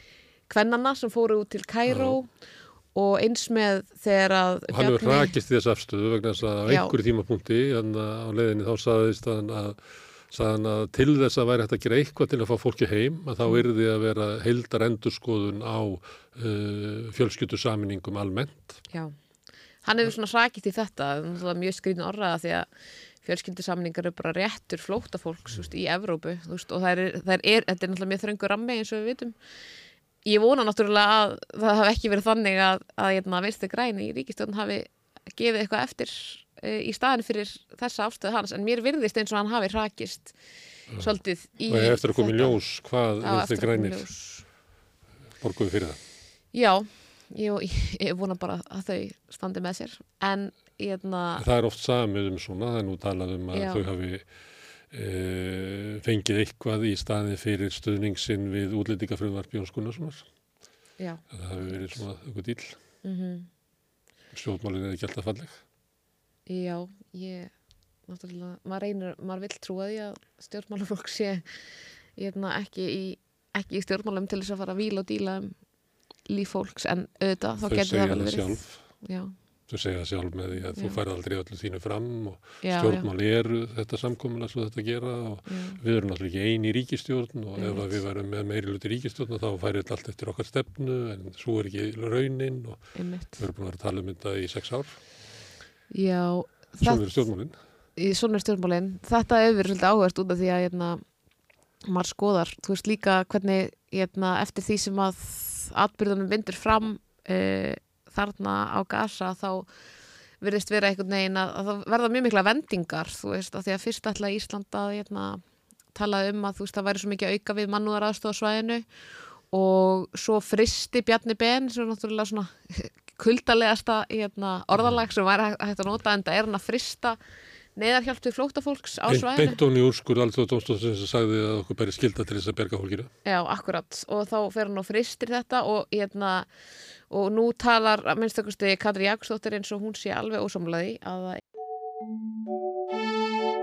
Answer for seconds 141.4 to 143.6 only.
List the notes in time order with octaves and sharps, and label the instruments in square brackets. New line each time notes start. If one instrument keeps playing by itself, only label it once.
[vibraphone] A4 F#5
A3
F#4 D5 F#5
[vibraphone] A3 [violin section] A4
[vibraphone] F#4 D5 F#5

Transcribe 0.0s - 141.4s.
kvennana sem fóru út til Kæró og eins með þegar að Og hann hefur hrakist í þess afstöðu vegna þess að á einhverju tímapunkti en á leiðinni þá saðist hann að, að til þess að væri hægt að gera eitthvað til að fá fólki heim að þá yrði að vera heildar endurskoðun á uh, fjölskyldu saminingum almennt. Já, hann hefur svona hrakist í þetta, er mjög skrýn orðaða því að fjölskyldusamningar eru bara réttur flótafólks mm. í Evrópu veist, og það er, það er, þetta er náttúrulega mjög þröngur rammi eins og við vitum. Ég vona náttúrulega að það hafi ekki verið þannig að, að hérna, vinstu græni í ríkistjórn hafi gefið eitthvað eftir e, í staðin fyrir þessa ástöðu hans. En mér virðist eins og hann hafi hrakist svolítið í Og eftir að koma í ljós hvað í grænir borguðu fyrir það. Já, ég, ég vona bara að þau standi með sér. En hérna, Það er oft samið um svona, það er nú talað um að Já. þau hafi e, fengið eitthvað í staðin fyrir stuðningsinn við útlendingafröðvarp Jóns Gunnarssonar. já Það hafi verið svona eitthvað dýl. mm Stjórnmálinn er ekki alltaf falleg. Já, ég náttúrulega, maður reynir, maður vill trúa því að stjórnmálafólk sé hérna, ekki, í, ekki í stjórnmálum til þess að fara að víla og díla um líf fólks en auðvitað þá Þau getur segja það vel það verið sjálf. Já, Þau segja sjálf með því að þú Já. færð aldrei öllu þínu fram og já, stjórnmál eru þetta samkomulega svo þetta gera og já, við erum náttúrulega ekki eini í ríkistjórn og ef við verum með meiri luti ríkistjórn þá færi þetta allt eftir okkar stefnu en svo er ekki raunin og einmitt við erum búin að vera að tala um þetta í sex ár. Já, Svo það, eru stjórnmálinn. svona er stjórnmálin þetta hefur verið svolítið áhverst út af því að hérna, maður skoðar, þú veist líka hvernig hérna, eftir því sem að atbyrðunum vindur fram uh, þarna á gasa þá virðist vera einhvern veginn að, að það verða mjög mikla vendingar þú veist, af því að fyrst ætla Ísland að hérna, tala um að þú veist það væri svo mikið auka við mannúðar aðstofasvæðinu og svo fristi Bjarni Ben sem er náttúrulega svona kuldalegasta hérna, orðalag sem væri hægt að nota en það er hann að frista neðarhjálp til flóttafólks á svæðinu. beint ofn í úrskur alltaf dómstofsins sem sagði að okkur bæri skilda til þess að berga fólkinu. Já, akkurat. Og þá fer hann og fristir þetta og, hérna, og nú talar að minnstakusti Katri Jakobsdóttir eins og hún sé alveg ósamlaði að það